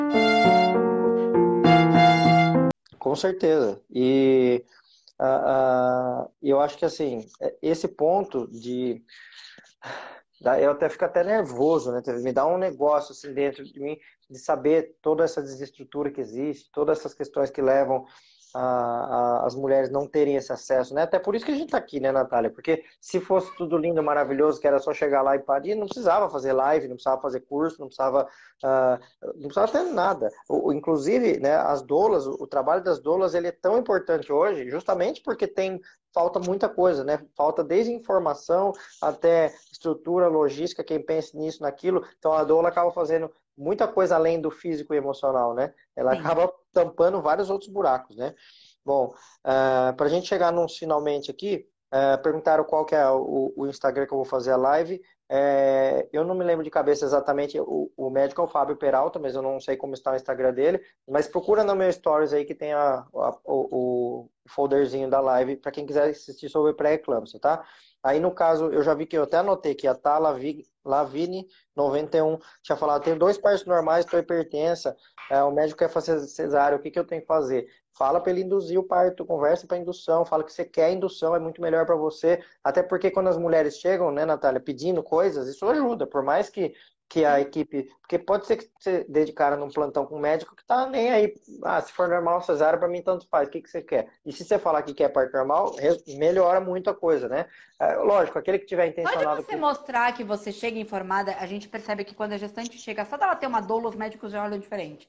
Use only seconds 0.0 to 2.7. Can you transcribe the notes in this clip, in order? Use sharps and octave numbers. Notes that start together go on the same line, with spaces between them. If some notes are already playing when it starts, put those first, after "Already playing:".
Already playing: D4
A3 F5
F#3
A#3
A#3
F3
E3 F5
E3 F5
E3
C4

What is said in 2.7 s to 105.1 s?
Com certeza. E uh, uh, eu acho que assim, esse ponto de. Eu até fico até nervoso, né? Me dá um negócio assim dentro de mim de saber toda essa desestrutura que existe, todas essas questões que levam a, a, as mulheres não terem esse acesso, né? Até por isso que a gente está aqui, né, Natália? Porque se fosse tudo lindo, maravilhoso, que era só chegar lá e parir, não precisava fazer live, não precisava fazer curso, não precisava, uh, não precisava fazer nada. O, inclusive, né, as doulas, o, o trabalho das doulas, ele é tão importante hoje, justamente porque tem falta muita coisa, né? Falta desde informação até estrutura, logística, quem pensa nisso, naquilo. Então a doula acaba fazendo muita coisa além do físico e emocional, né? Ela Sim. acaba tampando vários outros buracos, né? Bom, uh, ah, para a gente chegar nos finalmente aqui, uh, perguntaram qual que é o, o, Instagram que eu vou fazer a live. É, eu não me lembro de cabeça exatamente, o, o, médico é o Fábio Peralta, mas eu não sei como está o Instagram dele. Mas procura no meu stories aí que tem a, a, o, o folderzinho da live para quem quiser assistir sobre pré-eclâmpsia, tá? Aí, no caso, eu já vi que eu até anotei que a Tá Lavine 91 tinha falado, tem dois partos normais, estou hipertensa, é, o médico quer fazer cesárea, o que, que eu tenho que fazer? Fala para ele induzir o parto, conversa para indução, fala que você quer indução, é muito melhor para você, até porque quando as mulheres chegam, né, Natália, pedindo coisas, isso ajuda, por mais que que a equipe. Porque pode ser que você dê de cara num plantão com um médico que tá nem aí. Ah, se for normal, cesárea, para mim tanto faz. O que, que você quer? E se você falar que quer parte normal, melhora muito a coisa, né? É, lógico, aquele que tiver intencionado. Pode você que... mostrar que você chega informada, a gente percebe que quando a gestante chega, só dela ter uma dor, os médicos já olham diferente.